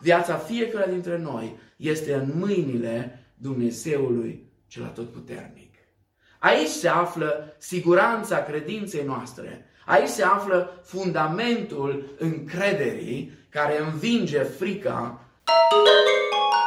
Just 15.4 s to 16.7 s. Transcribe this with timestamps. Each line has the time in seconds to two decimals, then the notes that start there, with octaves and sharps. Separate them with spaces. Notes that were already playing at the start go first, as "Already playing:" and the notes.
15.47 E5 A#5 E6
15.71 G#4 D#6 F#7
15.86 B4 D5 D#5 C6 G6
16.06 C5 D6 C7 C#7
16.32 G#5 C#6
16.52 A#5 F#6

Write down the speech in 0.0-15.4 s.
viața fiecare dintre noi este în mâinile Dumnezeului cel atotputernic. Aici se află siguranța credinței noastre. Aici se află fundamentul încrederii care învinge frica